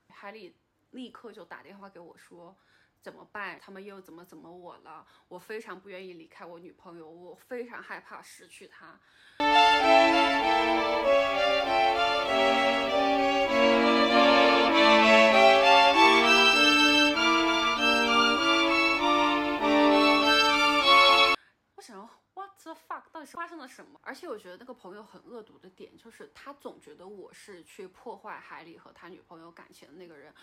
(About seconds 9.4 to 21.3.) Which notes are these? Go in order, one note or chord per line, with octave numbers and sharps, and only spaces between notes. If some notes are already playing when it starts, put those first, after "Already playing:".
Already playing: D4 A4
F5 A5
C#4 E4 A4 E5 G5
F5 A5
A#3 E4 A4 E5 G5
D5
C#4 G4 C#5 E5
D5 F5
C#4 F4 A4 E5 G5
D5 F5
A#3 C#4 G4 C#5 E5
C#4 G4 D5
C#5
A#3 C#4 E4 C#5
D5
A#3 C#4 F4 A4
A3 E4 A4 D5
C#5 E5
C#4 G4 E5 G5
F5 A5
A#3 E4 G4 A5 C#6
E6 G6
D4 A4
A#3 E4 A4 D6 F6
D6 F6
A#3 D4 G4 E6 G6
D6 F6
C#4 E4 A4 D6 F6
C#6 E6
D4 F4 A4 A#5 D6
A3 D4 G4 A#5 D6
C#6 E6
D4 A4 E6 G6
D6 F6
C#4 F4 A4 C#6 E6